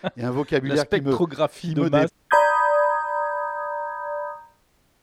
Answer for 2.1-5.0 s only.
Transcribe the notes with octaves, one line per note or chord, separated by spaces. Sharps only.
D5 A#5 B5 D#6 G6 G#6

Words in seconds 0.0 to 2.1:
et un La vocabulaire qui me, de me masse.